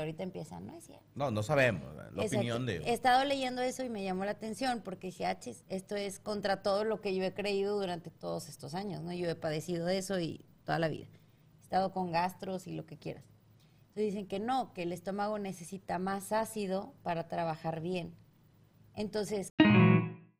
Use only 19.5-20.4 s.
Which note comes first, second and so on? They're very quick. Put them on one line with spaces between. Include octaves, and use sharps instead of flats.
D#4 G#3 A#2 F#3 E3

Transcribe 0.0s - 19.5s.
ahorita empiezan, no es cierto. No, no sabemos. La Exacto. opinión de... He estado leyendo eso y me llamó la atención porque dije, ah, chis, esto es contra todo lo que yo he creído durante todos estos años, ¿no? Yo he padecido de eso y toda la vida. He estado con gastros y lo que quieras. Entonces dicen que no, que el estómago necesita más ácido para trabajar bien. Entonces,